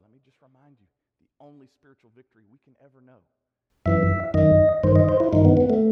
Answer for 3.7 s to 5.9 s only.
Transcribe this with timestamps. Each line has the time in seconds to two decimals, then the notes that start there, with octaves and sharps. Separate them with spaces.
3.86 F#2 E3 E5
4.34 F#2 D#3 D#5
4.83 G2 D#3 C5
4.96 D#5
5.09 C5
5.20 E4
5.33 G2 D#3 D#4
5.45 B3
5.57 B3
5.70 A3